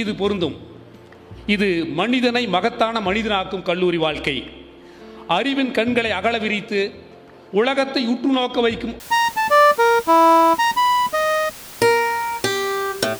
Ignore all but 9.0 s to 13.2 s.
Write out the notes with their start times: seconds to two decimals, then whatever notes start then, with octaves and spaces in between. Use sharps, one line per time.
9.11 A#5
9.37 A5
9.50 D5
9.78 A#4
10.08 E4
10.59 A#5
10.77 B5
11.13 D#5
11.82 A#4
12.44 G4
13.02 A2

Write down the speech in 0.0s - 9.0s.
இது பொருந்தும். இது மனிதனை மகத்தான மனிதனாக்கும் கல்லூரி வாழ்க்கை. அறிவின் கண்களை அகல விரித்து உலகத்தை உற்று நோக்க வைக்கும்